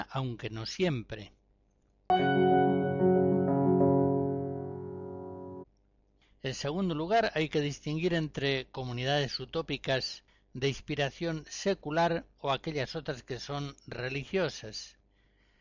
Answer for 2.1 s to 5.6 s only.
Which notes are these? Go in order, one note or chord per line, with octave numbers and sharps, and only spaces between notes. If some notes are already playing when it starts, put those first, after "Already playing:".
Already playing: F#3 F#4 F#5
C#3
F#3
C#3
F#3
C#3
F#3
C#3
F#3
C#3
F#3
C#3